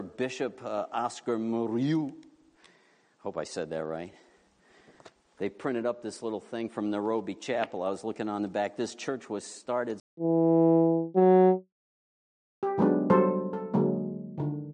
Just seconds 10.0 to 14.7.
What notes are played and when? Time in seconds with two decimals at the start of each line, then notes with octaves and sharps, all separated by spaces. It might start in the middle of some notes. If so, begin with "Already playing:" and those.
10.20 E3
11.16 F#3
12.63 G4
12.78 D#3 F#3 G#3 B3 D4
13.10 F#3 G3 A4 C5
13.53 A4
13.74 D3 F#3 G#3 A#3
14.38 D3 D#3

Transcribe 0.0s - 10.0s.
Bishop uh, Oscar Muriu. Hope I said that right. They printed up this little thing from Nairobi Chapel. I was looking on the back. This church was started